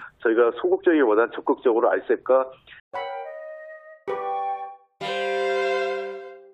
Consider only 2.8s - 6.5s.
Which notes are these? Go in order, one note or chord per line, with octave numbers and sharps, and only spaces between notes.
A#4 C#5 F#5 G5 B5
D#5
G4 B4 D5 G5 C#6
G3 C5 F5